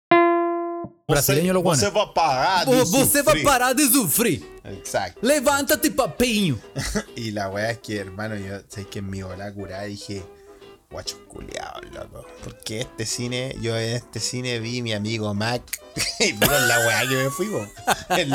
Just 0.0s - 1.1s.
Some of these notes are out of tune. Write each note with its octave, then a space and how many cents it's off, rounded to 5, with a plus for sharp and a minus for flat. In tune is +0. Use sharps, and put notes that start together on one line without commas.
F4 -35